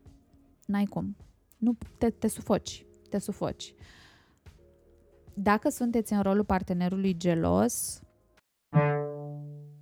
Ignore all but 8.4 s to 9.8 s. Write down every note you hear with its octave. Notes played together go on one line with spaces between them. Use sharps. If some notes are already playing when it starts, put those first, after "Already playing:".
D3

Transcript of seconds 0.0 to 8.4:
N-ai cum. Nu te, te sufoci, te sufoci. Dacă sunteți în rolul partenerului gelos,